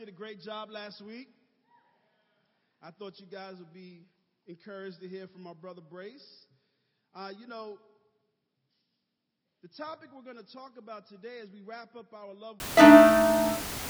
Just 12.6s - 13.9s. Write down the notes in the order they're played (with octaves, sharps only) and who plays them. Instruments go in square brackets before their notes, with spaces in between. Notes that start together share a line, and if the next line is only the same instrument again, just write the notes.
[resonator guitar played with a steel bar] A3 D4 D#4 E5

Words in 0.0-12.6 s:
did a great job last week. I thought you guys would be encouraged to hear from our brother Brace. Uh, you know, the topic we're going to talk about today as we wrap up our Love